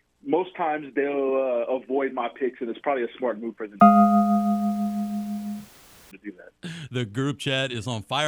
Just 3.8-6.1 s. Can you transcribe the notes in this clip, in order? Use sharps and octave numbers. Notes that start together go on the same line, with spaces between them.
G#3 F5 D#6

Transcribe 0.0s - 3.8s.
most times they'll uh, avoid my picks, and it's probably a smart move for them